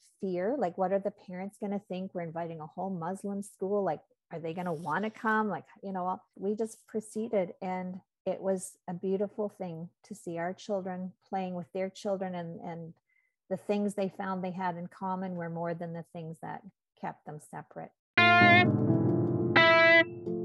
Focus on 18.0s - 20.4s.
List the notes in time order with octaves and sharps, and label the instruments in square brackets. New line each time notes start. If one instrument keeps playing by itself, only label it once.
[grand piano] A2 [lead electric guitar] F4
[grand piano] G#2 B2
B2 D3
D3
C3 E3
D3 F3
F3 A3
[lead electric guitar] E4
[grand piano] F3 A3